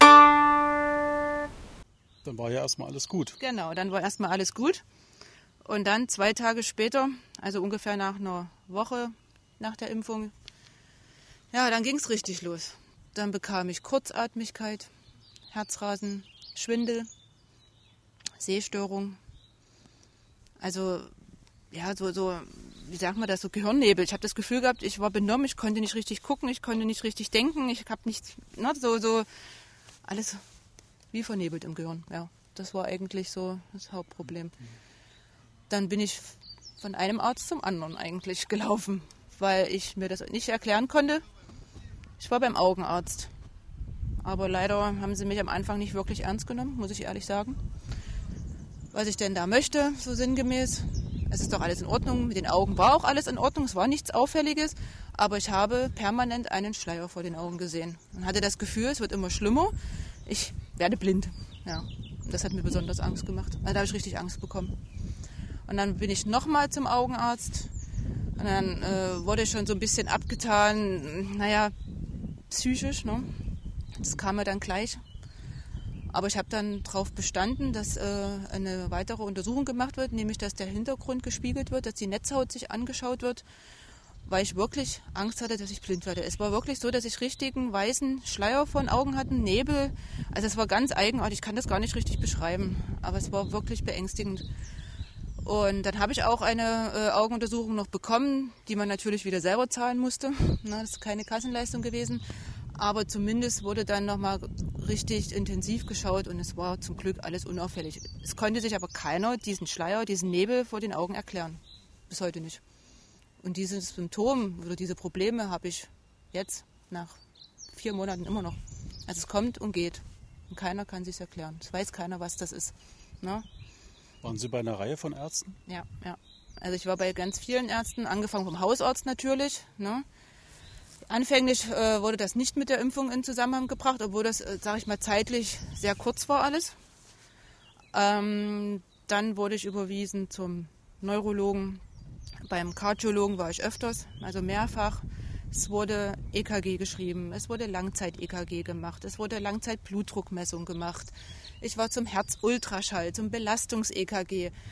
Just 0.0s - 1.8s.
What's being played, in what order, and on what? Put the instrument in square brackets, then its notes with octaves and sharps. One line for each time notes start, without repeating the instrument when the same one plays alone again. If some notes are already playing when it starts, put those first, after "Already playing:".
[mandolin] D4 D6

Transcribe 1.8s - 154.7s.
Dann war ja erstmal alles gut. Genau, dann war erstmal alles gut. Und dann zwei Tage später, also ungefähr nach einer Woche nach der Impfung, ja, dann ging es richtig los. Dann bekam ich Kurzatmigkeit, Herzrasen, Schwindel, Sehstörung. Also ja, so, so, wie sagt man das, so Gehirnnebel. Ich habe das Gefühl gehabt, ich war benommen, ich konnte nicht richtig gucken, ich konnte nicht richtig denken, ich habe nichts, ne, so, so, alles wie vernebelt im Gehirn. Ja, das war eigentlich so das Hauptproblem. Dann bin ich von einem Arzt zum anderen eigentlich gelaufen, weil ich mir das nicht erklären konnte. Ich war beim Augenarzt. Aber leider haben sie mich am Anfang nicht wirklich ernst genommen, muss ich ehrlich sagen. Was ich denn da möchte, so sinngemäß es ist doch alles in Ordnung. Mit den Augen war auch alles in Ordnung. Es war nichts Auffälliges. Aber ich habe permanent einen Schleier vor den Augen gesehen und hatte das Gefühl, es wird immer schlimmer. Ich werde blind. Ja, das hat mir besonders Angst gemacht. Also da habe ich richtig Angst bekommen. Und dann bin ich nochmal zum Augenarzt. Und dann äh, wurde ich schon so ein bisschen abgetan. Naja, psychisch. Ne? Das kam mir dann gleich. Aber ich habe dann darauf bestanden, dass äh, eine weitere Untersuchung gemacht wird, nämlich dass der Hintergrund gespiegelt wird, dass die Netzhaut sich angeschaut wird, weil ich wirklich Angst hatte, dass ich blind werde. Es war wirklich so, dass ich richtigen weißen Schleier von Augen hatte, Nebel. Also es war ganz eigenartig, ich kann das gar nicht richtig beschreiben, aber es war wirklich beängstigend. Und dann habe ich auch eine äh, Augenuntersuchung noch bekommen, die man natürlich wieder selber zahlen musste. Na, das ist keine Kassenleistung gewesen. Aber zumindest wurde dann nochmal richtig intensiv geschaut und es war zum Glück alles unauffällig. Es konnte sich aber keiner diesen Schleier, diesen Nebel vor den Augen erklären. Bis heute nicht. Und dieses Symptom oder diese Probleme habe ich jetzt nach vier Monaten immer noch. Also es kommt und geht. Und keiner kann sich erklären. Es weiß keiner, was das ist. Ne? Waren Sie bei einer Reihe von Ärzten? Ja, ja. Also ich war bei ganz vielen Ärzten, angefangen vom Hausarzt natürlich. Ne? Anfänglich äh, wurde das nicht mit der Impfung in Zusammenhang gebracht, obwohl das, äh, sage ich mal, zeitlich sehr kurz war alles. Ähm, dann wurde ich überwiesen zum Neurologen. Beim Kardiologen war ich öfters, also mehrfach. Es wurde EKG geschrieben, es wurde Langzeit-EKG gemacht, es wurde Langzeit-Blutdruckmessung gemacht. Ich war zum Herz-Ultraschall, zum Belastungs-EKG.